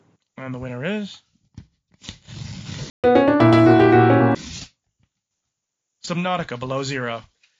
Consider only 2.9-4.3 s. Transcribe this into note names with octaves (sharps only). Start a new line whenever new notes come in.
B3
C#4
D4
A#2 E4
E4
A#2 F#4
G4
A#2 F#4
C#4
A#2